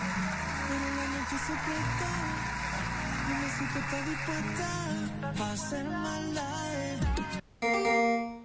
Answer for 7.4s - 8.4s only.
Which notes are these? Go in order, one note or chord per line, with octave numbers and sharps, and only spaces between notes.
A#3
G4
A#3